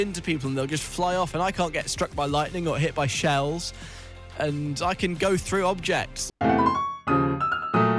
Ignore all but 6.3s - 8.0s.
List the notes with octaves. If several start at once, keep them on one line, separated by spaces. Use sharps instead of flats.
E2 C3 E3 A3 F5
F#5
B5
C6
C#6
D#2 C#3 F3 D#6
E6
F6
E6
A#2 F#3 A3 D#6